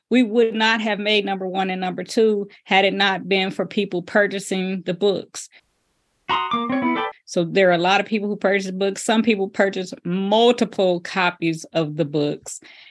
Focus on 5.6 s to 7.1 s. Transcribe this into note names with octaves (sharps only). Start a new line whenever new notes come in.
F#4 A#5 C6 D#6
A#3 D6
C4 C#5
B3 E4
A4 B4 D5 G5 A5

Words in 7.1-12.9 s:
So there are a lot of people who purchase books. Some people purchase multiple copies of the books.